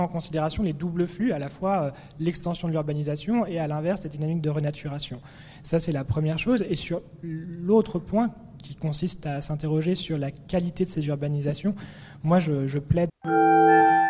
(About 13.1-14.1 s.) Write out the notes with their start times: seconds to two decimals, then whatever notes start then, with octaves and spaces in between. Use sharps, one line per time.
13.25 E3 E4 A4 G5 F6
13.68 A5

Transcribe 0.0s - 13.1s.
en considération les doubles flux, à la fois euh, l'extension de l'urbanisation et à l'inverse la dynamique de renaturation. Ça, c'est la première chose. Et sur l'autre point, qui consiste à s'interroger sur la qualité de ces urbanisations. Moi, je, plaide